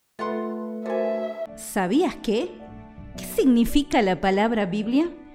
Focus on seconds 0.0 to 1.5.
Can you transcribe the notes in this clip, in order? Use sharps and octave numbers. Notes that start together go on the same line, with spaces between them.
A3 B3 F4 A4 B4 F#5 C6
D3 F#4 A#4 C5 E5 G#5